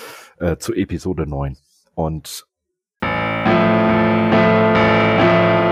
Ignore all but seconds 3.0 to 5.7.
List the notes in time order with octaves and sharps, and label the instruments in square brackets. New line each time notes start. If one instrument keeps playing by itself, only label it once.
[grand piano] A1
A2 F3 A3
A1
A2 F3 A3
A1
A2 F3 A3